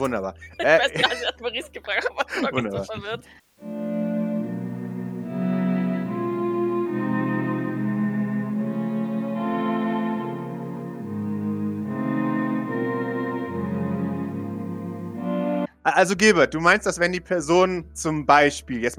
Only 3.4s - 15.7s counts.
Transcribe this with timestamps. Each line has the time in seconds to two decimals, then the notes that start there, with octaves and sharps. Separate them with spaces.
3.60 F3 A3 D4
4.43 B2 F#3 A#3
5.25 C#3 F#3 B3 E4
6.07 B2 G#3 C#4 F4
6.89 C3 F3 G#3 C4 D#4
7.72 C3 E3 G#3
8.55 C#3 F3 A3 C#4
9.36 E3 A3 C4 F4 A4
10.19 C#3 F3 A#3
11.02 G#2 D#3 G#3
11.84 C#3 E3 A3 C4 D#4
12.66 B2 G3 C4 F4 A#4
13.49 F#2 C#3 F3 G#3 C#4
14.31 G#2 F3 A#3
15.14 F#3 B3 D4 F4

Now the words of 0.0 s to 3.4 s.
Wunderbar. Ich äh, weiß gar nicht, hat Maurice gefragt, aber Wunderbar. so verwirrt.